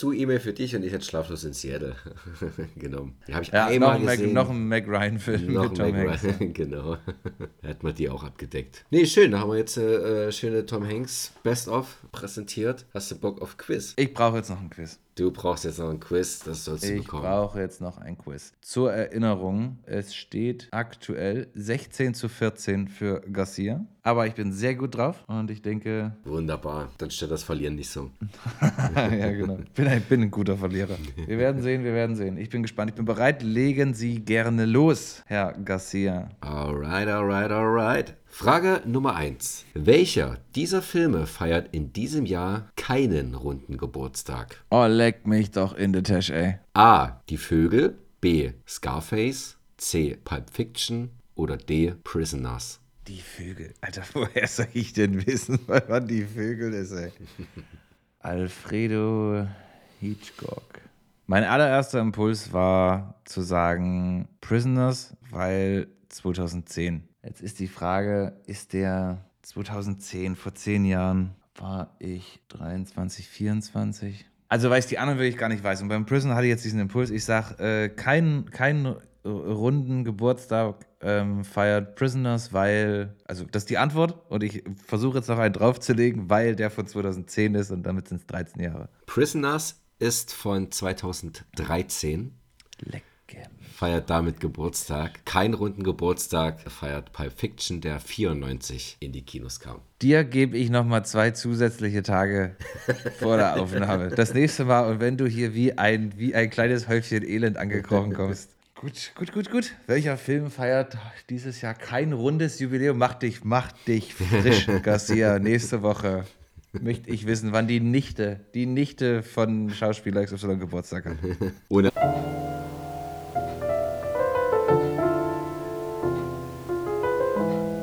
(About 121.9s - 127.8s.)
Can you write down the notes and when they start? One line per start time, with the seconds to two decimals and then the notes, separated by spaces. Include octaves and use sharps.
121.96 E5
122.01 E2 D3 F5
123.35 E2 B2 F5
123.61 D5
123.69 E5
124.03 D5
124.15 B4
124.19 C5
124.35 B4
124.52 A4
124.68 F2 D3 A4
124.98 E4
125.03 F4
126.02 E2 C3 E3 F4
126.69 F4
126.86 G#4
127.03 B4
127.20 C5
127.36 G#2 E3 B4